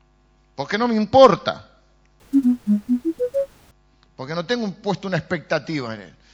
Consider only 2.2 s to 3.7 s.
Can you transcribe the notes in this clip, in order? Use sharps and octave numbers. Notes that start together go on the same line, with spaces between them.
C#4
B3
G#3
B3
E4
B4
C#5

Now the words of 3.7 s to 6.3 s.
Porque no tengo puesto una expectativa en él.